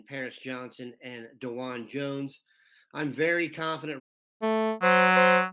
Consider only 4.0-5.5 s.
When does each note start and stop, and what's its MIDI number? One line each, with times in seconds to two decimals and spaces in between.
4.42 4.72 57
4.83 5.43 54
4.83 5.06 72
5.16 5.38 72